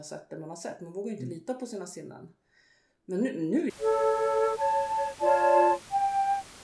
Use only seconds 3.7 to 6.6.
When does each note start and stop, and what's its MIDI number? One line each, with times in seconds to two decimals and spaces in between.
3.80 4.55 69
3.80 4.55 73
4.57 5.10 73
4.57 5.10 81
5.20 5.73 65
5.20 5.73 73
5.20 5.73 74
5.20 5.73 81
5.91 6.38 79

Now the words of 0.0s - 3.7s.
har sett det man har sett. Man vågar ju inte mm. lita på sina sinnen. Men nu, nu